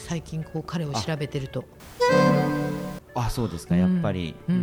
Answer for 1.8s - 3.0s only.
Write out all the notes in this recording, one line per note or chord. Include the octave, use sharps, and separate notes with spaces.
B4
D3 F#3 B3 C5